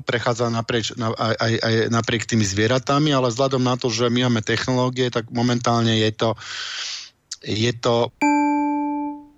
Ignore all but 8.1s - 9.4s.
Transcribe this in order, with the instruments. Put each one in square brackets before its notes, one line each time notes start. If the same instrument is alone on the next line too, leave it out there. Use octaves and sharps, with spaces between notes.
[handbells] D4 D7